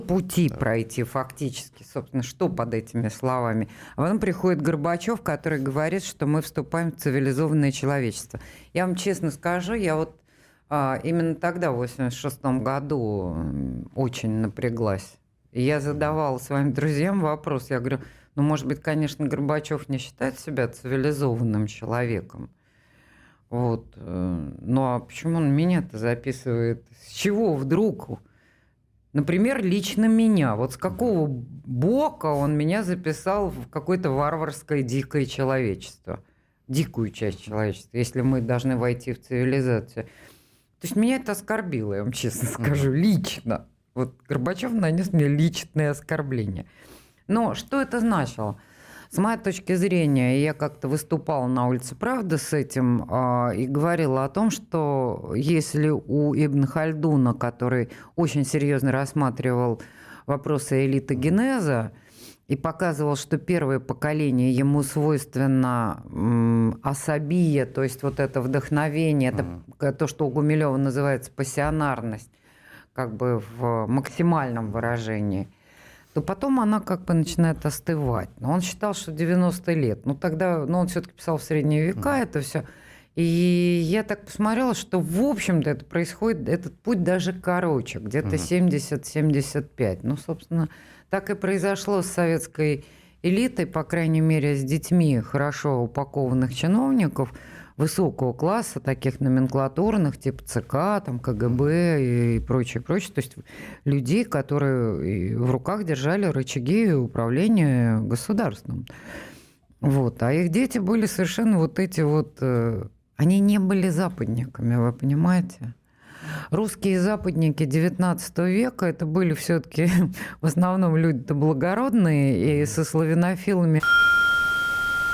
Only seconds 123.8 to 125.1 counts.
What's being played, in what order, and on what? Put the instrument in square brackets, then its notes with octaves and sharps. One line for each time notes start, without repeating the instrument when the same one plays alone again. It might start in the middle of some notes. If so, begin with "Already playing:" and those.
[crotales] F6